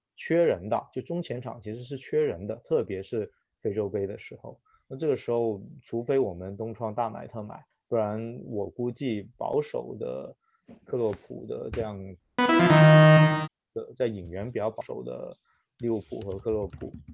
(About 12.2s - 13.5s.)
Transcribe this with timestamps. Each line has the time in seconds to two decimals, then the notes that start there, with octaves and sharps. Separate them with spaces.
12.39 B3
12.49 E4
12.59 F3
12.70 D#3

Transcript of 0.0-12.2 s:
缺人的，就中前场其实是缺人的，特别是非洲杯的时候。那这个时候，除非我们东窗大买特买，不然我估计保守的克洛普的这样